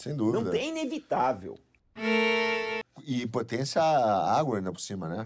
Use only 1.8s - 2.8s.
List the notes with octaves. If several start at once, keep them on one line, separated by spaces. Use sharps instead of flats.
A3 A4 A#4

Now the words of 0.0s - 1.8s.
Sem dúvida. Não tem inevitável.